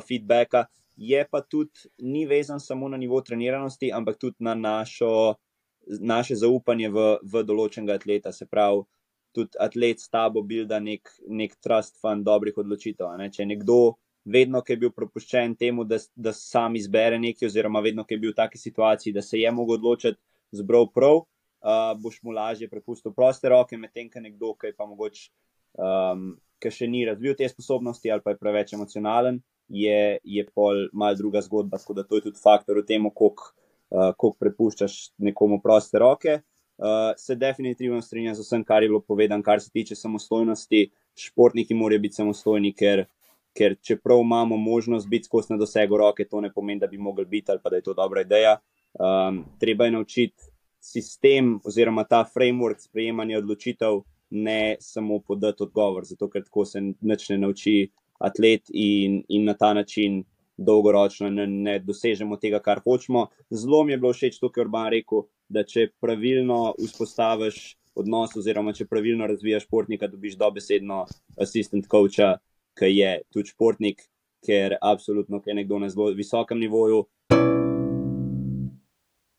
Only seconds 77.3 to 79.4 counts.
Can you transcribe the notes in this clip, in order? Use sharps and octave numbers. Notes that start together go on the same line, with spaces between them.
C2 B2 C#4 E4 B4 D5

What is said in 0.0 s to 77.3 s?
feedbacka, je pa tudi ni vezan samo na nivo treniranosti, ampak tudi na našo, naše zaupanje v, v določenega atleta. Se pravi, tudi atlet s tabo bil da nek, nek trust fund dobrih odločitev. Ne? Če nekdo vedno, ki je bil prepuščen temu, da, da sam izbere nekaj, oziroma vedno, ki je bil v taki situaciji, da se je mogel odločiti zbrov prav, uh, boš mu lažje prepustil proste roke, medtem ko nekdo, ki pa mogoče, um, ki še ni razvil te sposobnosti ali pa je preveč emocionalen, je, je pol mal druga zgodba. Tako da to je tudi faktor v tem, koliko uh, prepuščaš nekomu proste roke. Uh, se definitivno strinjam z vsem, kar je bilo povedano, kar se tiče samostojnosti. Športniki morajo biti samostojni, ker ker čeprav imamo možnost biti skozi na dosegu roke, to ne pomeni, da bi mogli biti ali pa da je to dobra ideja. Um, treba je naučiti sistem oziroma ta framework sprejemanja odločitev, ne samo podati odgovor, zato ker tako se nič ne nauči atlet in, in na ta način dolgoročno ne, ne dosežemo tega, kar hočemo. Zelo mi je bilo všeč to, kar Urban rekel, da če pravilno vzpostaviš odnos oziroma če pravilno razvijaš športnika, dobiš dobesedno assistant coacha, ki je tudi športnik, ker absolutno, ker je nekdo na zelo visokem nivoju,